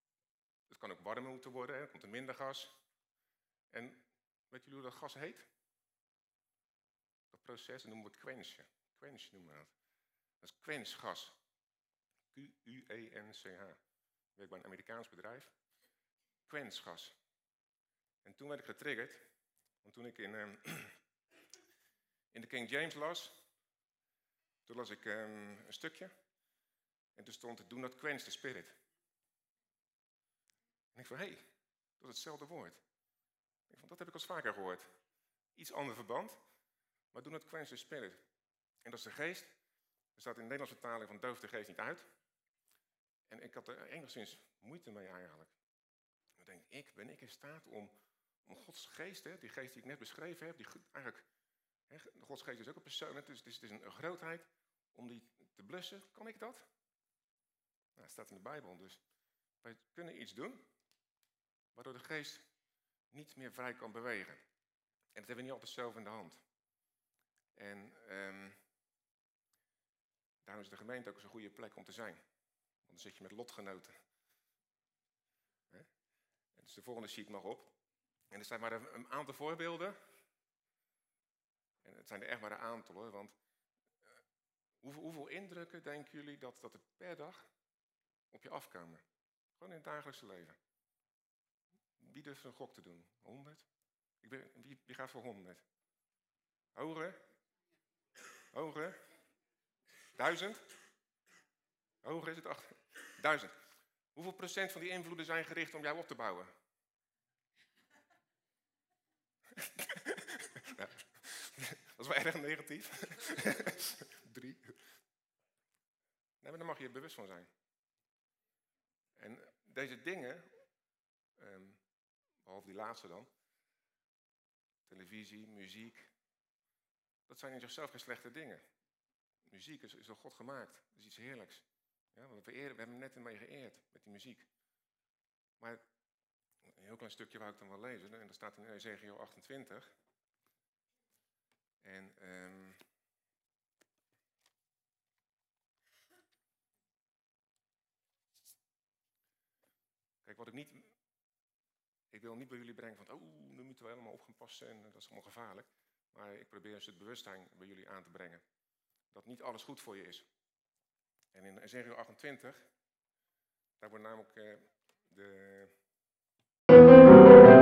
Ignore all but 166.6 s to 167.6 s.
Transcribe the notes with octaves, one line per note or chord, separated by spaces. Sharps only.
E2 B3
C4
B2 F#3 G3 A#3 F#4
B3 B4
B4
C3 C4 C5